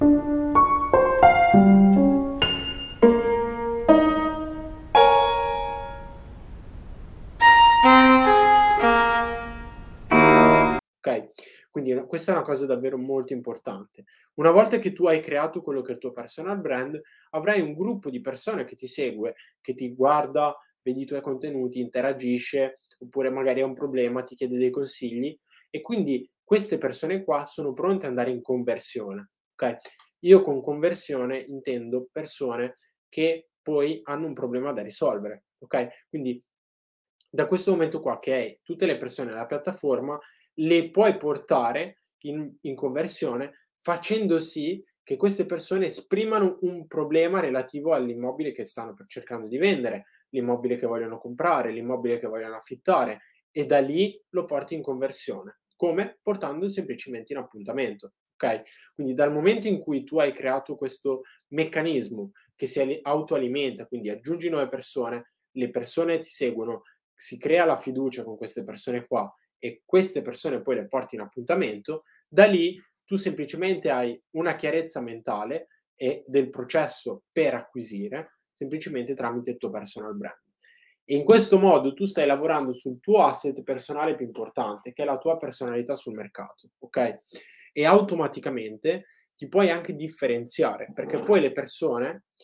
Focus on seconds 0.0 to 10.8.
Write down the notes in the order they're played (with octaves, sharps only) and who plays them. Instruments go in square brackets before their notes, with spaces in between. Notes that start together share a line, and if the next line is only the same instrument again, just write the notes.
[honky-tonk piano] D4
C#6
C5
F5
G3
C#4
F7
A#3
D#4
[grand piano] A#4 C#5 G#5
[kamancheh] A#5
C4
G#4
A#3
[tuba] D#2 [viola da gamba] A#3 [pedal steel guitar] D#4 E4 F#4